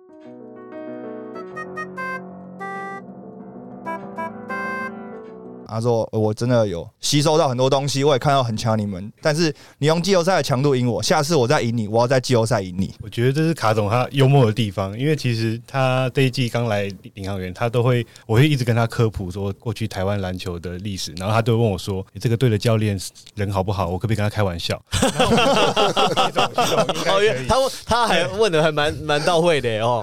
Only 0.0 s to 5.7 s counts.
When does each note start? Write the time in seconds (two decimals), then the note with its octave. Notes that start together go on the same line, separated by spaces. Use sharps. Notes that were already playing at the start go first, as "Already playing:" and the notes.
Already playing: F#4
0.09 D#4
0.25 B2
0.40 A3
0.56 F#4
0.72 D#4
0.87 B2
1.04 A3
1.18 F#4
1.35 F#3 E5
1.51 F#1
1.56 D#5
1.66 F#2
1.76 D#5
1.81 F#1
1.97 F#3 C5
2.13 F#1
2.29 F#2
2.45 F#1
2.60 A3 G4
2.76 C2
2.93 B2
3.07 C2
3.23 A3
3.40 C2
3.55 B2
3.70 C2
3.86 G3 E4
4.03 A1
4.17 A2 E4
4.33 B3
4.49 G3 C5
4.65 A1
4.81 A2
4.96 B3
5.12 A3
5.28 B1
5.44 B2